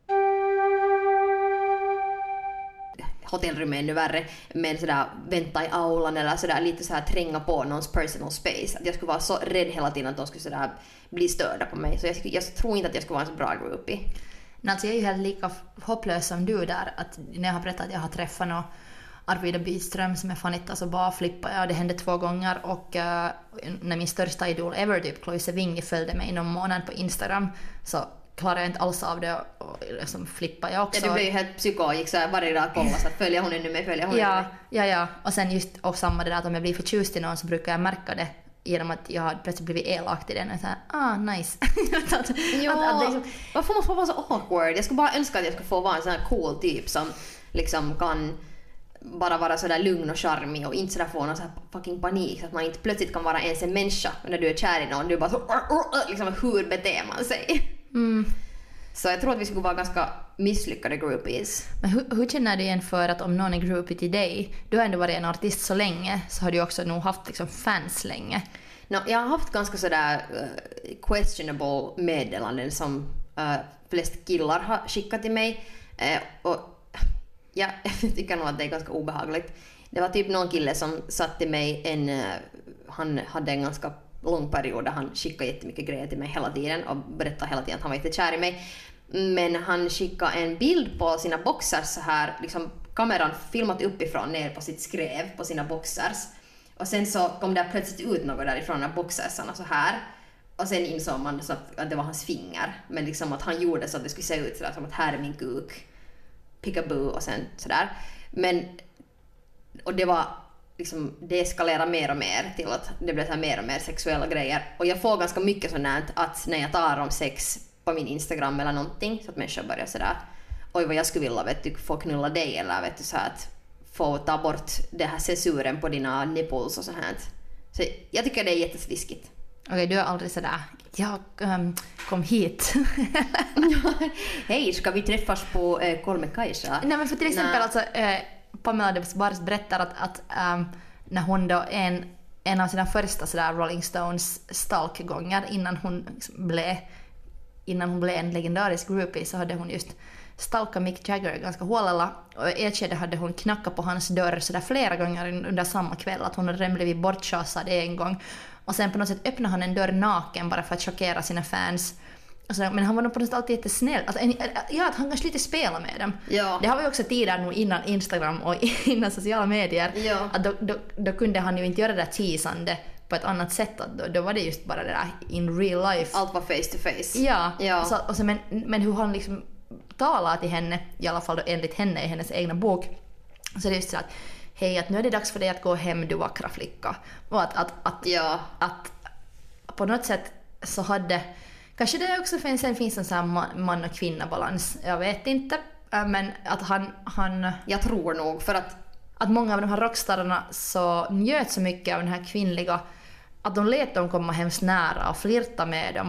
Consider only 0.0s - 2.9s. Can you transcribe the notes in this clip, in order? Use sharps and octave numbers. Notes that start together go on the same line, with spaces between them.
G4 G5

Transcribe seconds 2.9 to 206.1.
hotellrummet är ännu värre, men sådär vänta i aulan eller sådär lite såhär tränga på någons personal space. Att jag skulle vara så rädd hela tiden att de skulle sådär bli störda på mig så jag, skulle, jag tror inte att jag skulle vara en så bra groupie. Men alltså jag är ju helt lika hopplös som du där. Att när jag har berättat att jag har träffat någon Arvida Byström som är fanita så bara flippade jag. Det hände två gånger och uh, när min största idol ever, typ Chloe Sevigny, följde mig någon månad på Instagram så klarade jag inte alls av det och, och liksom flippade jag också. Ja, du blev ju helt psyko gick så här varje dag och kollade så att följer hon ännu mig, följer hon Ja, mig. ja, ja. Och sen just och samma det där att om jag blir förtjust i någon så brukar jag märka det genom att jag har plötsligt blivit elak till den och såhär ah nice. att, att, att liksom, varför måste man vara så awkward? Jag skulle bara önska att jag skulle få vara en sån här cool typ som liksom kan bara vara sådär lugn och charmig och inte sådär få någon sån här fucking panik så att man inte plötsligt kan vara ens en människa när du är kär i någon. Du är bara så liksom hur beter man sig? mm. Så jag tror att vi skulle vara ganska misslyckade groupies. Men hur, hur känner du igen för att om någon är groupie till dig, du har ändå varit en artist så länge, så har du också nog haft liksom fans länge. No, jag har haft ganska sådär uh, questionable meddelanden som uh, flest killar har skickat till mig. Eh, och ja, jag tycker nog att det är ganska obehagligt. Det var typ någon kille som satt till mig en... eh, han hade en ganska lång period där han skickade jättemycket grejer till mig hela tiden och berättade hela tiden att han var jättekär i mig. Men han skickade en bild på sina boxers så här, liksom kameran filmat uppifrån ner på sitt skrev på sina boxers. Och sen så kom det plötsligt ut något därifrån, de boxersarna så här. Och sen insåg man så att, att det var hans finger. Men liksom att han gjorde så att det skulle se ut sådär som att här är min kuk. Pickaboo och sen sådär. Men... Och det var liksom, det eskalerade mer och mer till att det blev så här mer och mer sexuella grejer. Och jag får ganska mycket sånt att när jag tar om sex på min Instagram eller någonting så att människor börjar sådär oj vad jag skulle vilja vet du, få knulla dig eller vet du så att få ta bort det här censuren på dina nipples och sånt här. Så jag tycker det är jättesliskigt. Okej, du är aldrig sådär jag ehm, kom hit. Hej, ska vi träffas på eh, Kolme-Kajsa? Nej men för till exempel Nej. alltså, eh, Pamela de Bars berättar att, att um, när hon då en en av sina första sådär Rolling Stones stalkgångar innan hon liksom blev innan hon blev en legendarisk groupie så hade hon just stalkat Mick Jagger ganska hålala. Och i ett skede hade hon knackat på hans dörr sådär flera gånger under samma kväll att hon hade redan blivit bortschasad en gång. Och sen på något sätt öppnade han en dörr naken bara för att chockera sina fans och så, men han var nog på något sätt alltid jättesnäll. Alltså, en- ja, att han kanske lite spelar med dem. Ja. Det har vi också tidigare nu innan Instagram och innan sociala medier. Ja. Att då, då, då kunde han ju inte göra det där teasande på ett annat sätt. Att då, då var det just bara det där in real life. Allt var face to face. Ja, Ja. Så, och så, men, men hur han liksom talar till henne, i alla fall då enligt henne i hennes egna bok, så det är just så att hej, att nu är det dags för dig att gå hem du vackra flicka. Och att, att, att, Ja. att på något sätt så hade, kanske det också finns, sen finns en sån här man, och kvinna balans, jag vet inte, äh, men att han, han Jag tror nog för att att många av de här rockstararna så njöt så mycket av den här kvinnliga att de lät dem komma hemskt nära och flirta med dem.